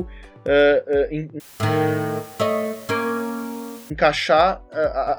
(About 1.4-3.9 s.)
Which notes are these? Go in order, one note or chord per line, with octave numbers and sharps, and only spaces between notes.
A2 D#3
A3 C#5 D#5
A#3 C#4